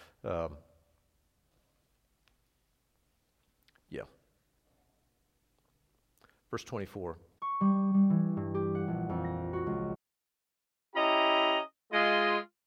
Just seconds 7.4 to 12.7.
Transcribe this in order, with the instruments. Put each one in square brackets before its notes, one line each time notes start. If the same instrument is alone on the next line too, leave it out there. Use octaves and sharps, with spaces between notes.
[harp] C#6
G3
G3
E3
G2
G4
F#5
A#1
F2
A#6
F#4
C#2
[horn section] C#4 E4 G4 D#5 A#5
G#3 F4 D#5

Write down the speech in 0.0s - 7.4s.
um, Yeah. Verse 24.